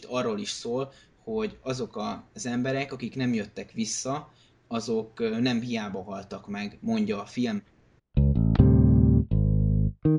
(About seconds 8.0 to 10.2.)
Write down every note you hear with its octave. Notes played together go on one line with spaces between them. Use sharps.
C#2
A1
D2 A2 C3 G3
G#1
D#3